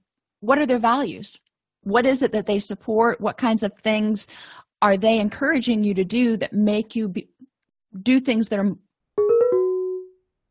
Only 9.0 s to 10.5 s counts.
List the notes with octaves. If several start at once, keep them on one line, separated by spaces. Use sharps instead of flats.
G#4
A#4
B4
F#4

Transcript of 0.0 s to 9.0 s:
what are their values what is it that they support? What kinds of things are they encouraging you to do that make you be, do things that are